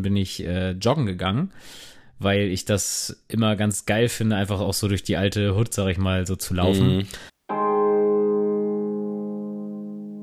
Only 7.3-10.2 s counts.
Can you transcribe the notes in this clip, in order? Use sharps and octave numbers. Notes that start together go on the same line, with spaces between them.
D#3 G#3 C5 G5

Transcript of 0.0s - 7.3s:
bin ich äh, joggen gegangen, weil ich das immer ganz geil finde, einfach auch so durch die alte Hut, sag ich mal, so zu laufen. Mhm.